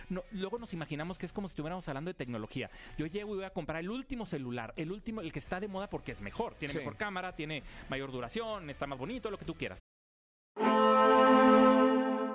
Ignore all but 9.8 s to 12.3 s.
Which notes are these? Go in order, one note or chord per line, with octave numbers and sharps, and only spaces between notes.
A3 C4